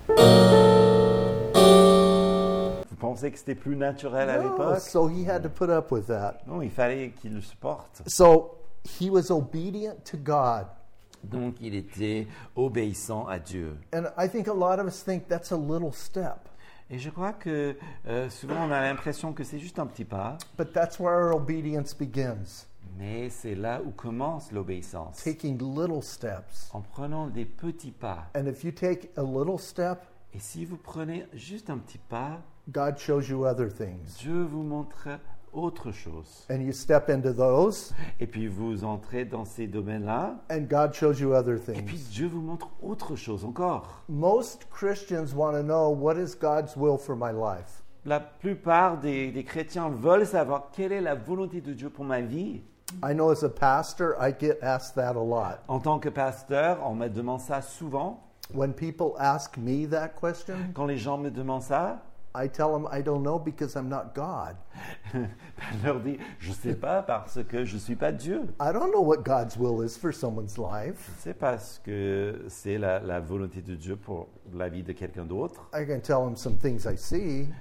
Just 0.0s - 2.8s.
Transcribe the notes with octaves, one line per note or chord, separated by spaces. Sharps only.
A4
A#2 F#3 A#3 D#4 A#4
A4
F#3 A3 D4 G4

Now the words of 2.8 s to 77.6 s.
Vous pensez que c'était plus naturel à No, l'époque? so he had to put up with that. Non, il fallait qu'il le supporte. So he was obedient to God. Donc il était obéissant à Dieu. And I think a lot of us think that's a little step, Et je crois que euh, souvent on a l'impression que c'est juste un petit pas, but that's where our obedience begins. mais c'est là où commence l'obéissance. Taking little steps. En prenant des petits pas. And if you take a little step, Et si vous prenez juste un petit pas, God shows you other things. Dieu vous montre autre chose. And you step into those, Et puis vous entrez dans ces domaines-là, and God shows you other et puis things. Dieu vous montre autre chose encore. Most Christians want to know what is God's will for my life? La plupart des, des chrétiens veulent savoir quelle est la volonté de Dieu pour ma vie. I know as a pastor, I get asked that a lot. En tant que pasteur, on me demande ça souvent. When people ask me that question, Quand les gens me demandent ça, I tell them I don't know because I'm not God. Je leur dis, je ne sais pas parce que je ne suis pas Dieu. I don't know what God's will is for someone's life. C'est parce que c'est la, la volonté de Dieu pour la vie de quelqu'un d'autre. I can tell them some things I see.